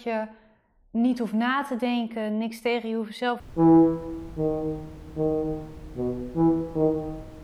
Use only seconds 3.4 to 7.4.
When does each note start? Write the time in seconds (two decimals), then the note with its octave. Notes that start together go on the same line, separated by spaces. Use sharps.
3.58 E3
4.37 D#3
5.17 D#3
5.96 B2
6.36 E3
6.76 D#3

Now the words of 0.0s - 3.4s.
je niet hoeft na te denken, niks tegen jezelf